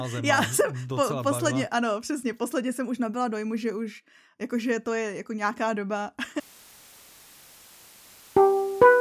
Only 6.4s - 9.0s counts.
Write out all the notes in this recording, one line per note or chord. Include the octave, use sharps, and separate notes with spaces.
G4
B4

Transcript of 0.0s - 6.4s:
Já jsem po, posledně, barva. ano, přesně, posledně jsem už nabila dojmu, že už, jakože to je jako nějaká doba